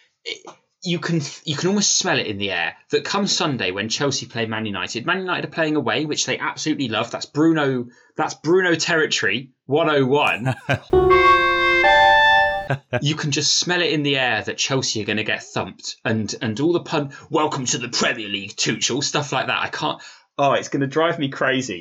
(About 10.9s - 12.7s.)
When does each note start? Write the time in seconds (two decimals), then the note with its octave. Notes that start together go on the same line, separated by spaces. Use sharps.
10.93 C#2 F4 F#4
11.10 C5 C#6
11.84 D5 G5 A5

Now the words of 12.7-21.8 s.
you can just smell it in the air that Chelsea are going to get thumped, and and all the pun. Welcome to the Premier League, Tuchel. Stuff like that. I can't. Oh, it's going to drive me crazy.